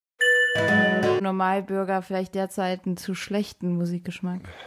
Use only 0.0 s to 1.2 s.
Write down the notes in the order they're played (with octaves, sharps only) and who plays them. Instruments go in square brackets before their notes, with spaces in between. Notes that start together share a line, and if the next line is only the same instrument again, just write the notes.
[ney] B4 [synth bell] A6 F#7
[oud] E3 E4 [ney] D#5
[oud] F#3 G#3
[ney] D#5
[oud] D3 [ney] F#4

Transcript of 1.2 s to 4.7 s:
Normalbürger vielleicht derzeit einen zu schlechten Musikgeschmack?